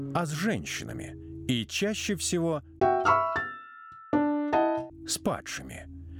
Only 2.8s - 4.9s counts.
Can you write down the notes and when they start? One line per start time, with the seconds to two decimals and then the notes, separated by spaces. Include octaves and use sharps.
2.81 F#4 E5 G5
3.05 E5 B5 C#6 E6 F6
3.36 A6
4.13 D4
4.53 E4 D#5 F#5 A5